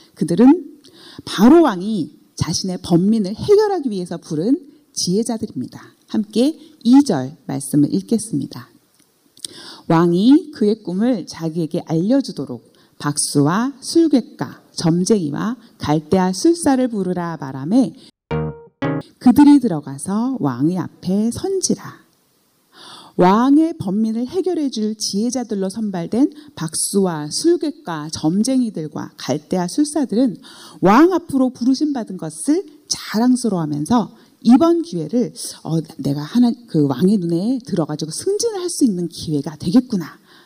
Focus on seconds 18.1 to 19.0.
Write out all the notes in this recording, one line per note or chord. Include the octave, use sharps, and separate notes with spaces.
D#2 D#3 A#4
C3 D#3 C#4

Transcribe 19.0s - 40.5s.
그들이 들어가서 왕의 앞에 선지라. 왕의 번민을 해결해 줄 지혜자들로 선발된 박수와 술객과 점쟁이들과 갈대아 술사들은 왕 앞으로 부르심 받은 것을 자랑스러워하면서 이번 기회를 어, 내가 하나 그 왕의 눈에 들어가지고 승진을 할 수 있는 기회가 되겠구나